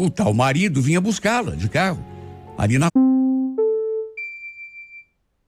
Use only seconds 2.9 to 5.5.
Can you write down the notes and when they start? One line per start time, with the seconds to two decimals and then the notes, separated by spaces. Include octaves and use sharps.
2.95 C4
3.58 A4
4.17 D7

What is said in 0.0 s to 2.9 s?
o tal marido, vinha buscá-la de carro, ali na